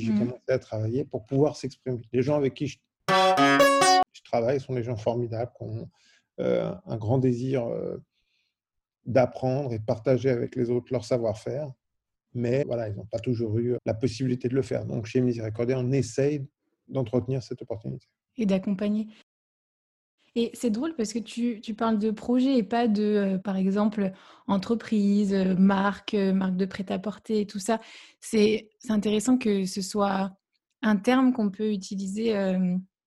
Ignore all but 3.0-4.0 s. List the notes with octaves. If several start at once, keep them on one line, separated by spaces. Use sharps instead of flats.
F#3
C#3
C#5
F#4